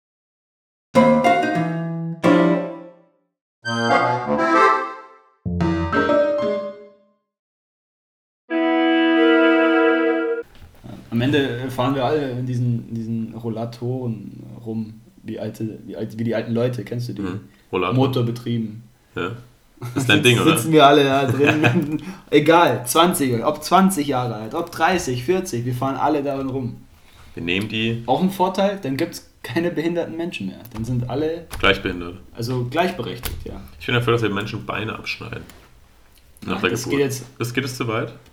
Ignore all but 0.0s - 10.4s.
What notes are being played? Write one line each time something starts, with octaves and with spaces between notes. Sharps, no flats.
D#2 C4 B5
F#4 F5
D#4
E3
F3 G3 C#4 D4 E4
A#2 G6
F3 B3 C#4 F5
B2
D2
C4 E4
G4 A4 C5
F2
E2
G#3 C#4 A#4 E6 G6
D#4 D5
G#3 C6
B3 E4
A#4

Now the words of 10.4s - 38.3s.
Ja, Am Ende fahren wir alle in diesen, in diesen Rollatoren rum, wie, alte, wie, alte, wie die alten Leute, kennst du die? Mhm. Rollator. Motorbetrieben. Ja. Das ist dein Ding, oder? Sitzen wir alle da drin. Egal, 20, ob 20 Jahre alt, ob 30, 40, wir fahren alle darin rum. Wir nehmen die Auch ein Vorteil, dann gibt es keine behinderten Menschen mehr. Dann sind alle gleichbehindert. also gleichberechtigt, ja. Ich bin dafür, dass wir Menschen Beine abschneiden. Nach Ach, der das Geburt. geht jetzt- das geht es zu weit?